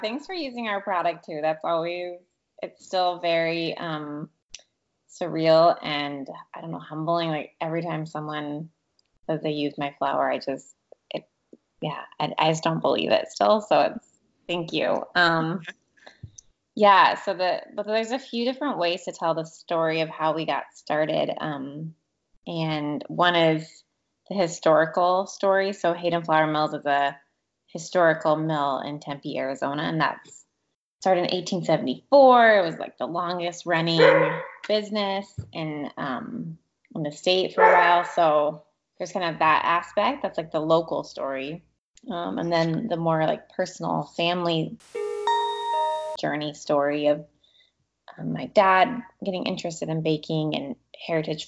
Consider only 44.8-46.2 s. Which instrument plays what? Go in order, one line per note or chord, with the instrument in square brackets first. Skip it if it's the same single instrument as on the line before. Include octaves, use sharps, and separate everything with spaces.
[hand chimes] G#4 A#4
[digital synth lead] A#5
[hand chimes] D#5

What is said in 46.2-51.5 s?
journey story of um, my dad getting interested in baking and heritage